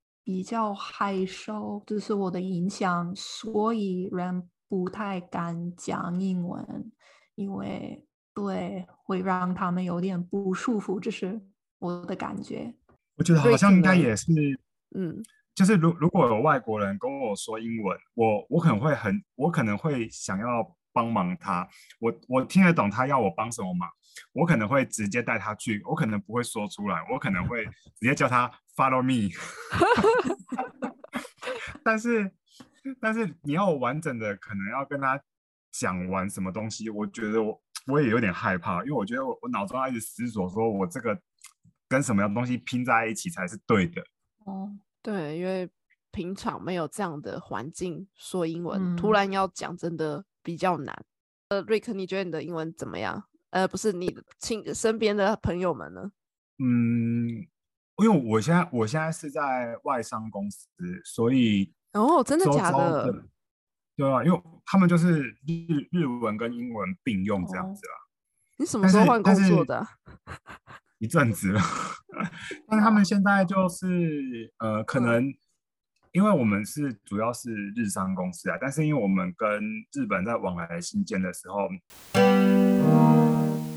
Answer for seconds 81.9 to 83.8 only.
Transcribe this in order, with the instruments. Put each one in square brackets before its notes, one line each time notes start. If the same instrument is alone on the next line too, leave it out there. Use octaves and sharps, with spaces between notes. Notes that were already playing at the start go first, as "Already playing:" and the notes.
[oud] G3 B3
[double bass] D#3 A#3